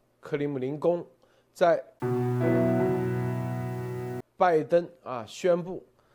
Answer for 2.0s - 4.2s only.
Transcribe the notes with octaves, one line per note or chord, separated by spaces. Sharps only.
B2
F#3 B3 E4
B2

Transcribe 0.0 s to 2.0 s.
克里姆林宫在